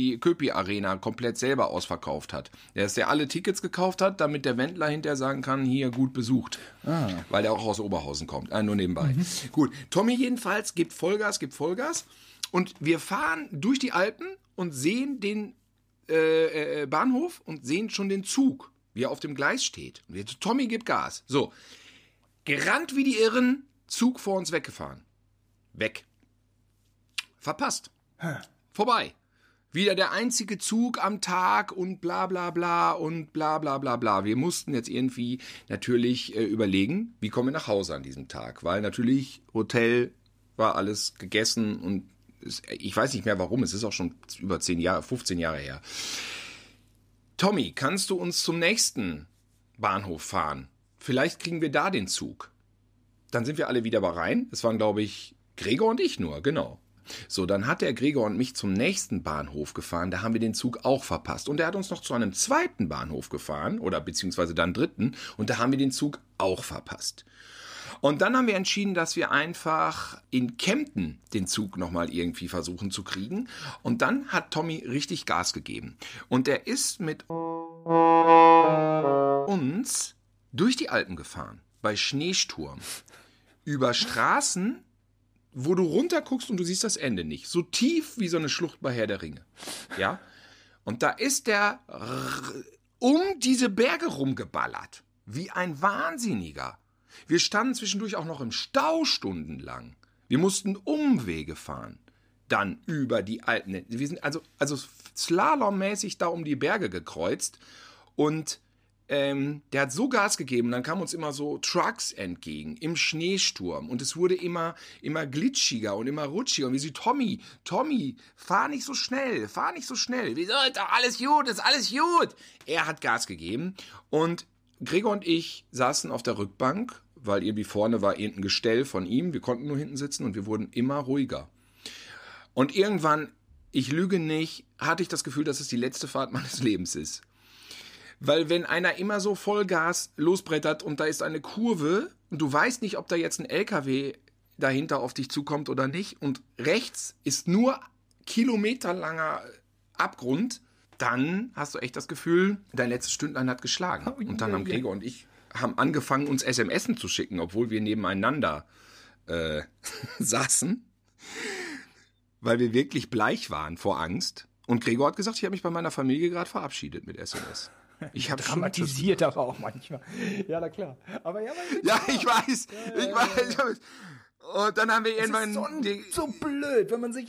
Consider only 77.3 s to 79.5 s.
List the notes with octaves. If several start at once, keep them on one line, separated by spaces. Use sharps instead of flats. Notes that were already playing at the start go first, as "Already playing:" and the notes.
Already playing: E3
E3
E3
D#3
C#3